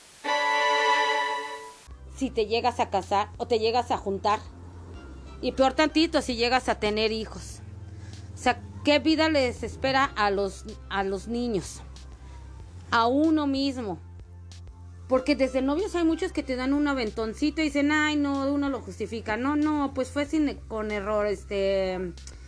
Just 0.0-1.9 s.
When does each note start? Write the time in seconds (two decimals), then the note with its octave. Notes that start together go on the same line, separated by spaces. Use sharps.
0.24 D4 A4 C#5 A5 B5